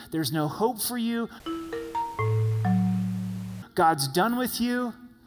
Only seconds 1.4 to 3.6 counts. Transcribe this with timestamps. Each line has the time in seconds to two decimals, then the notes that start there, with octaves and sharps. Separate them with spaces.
1.46 E4
1.73 A#4
1.95 A#5
2.19 A2
2.65 F#3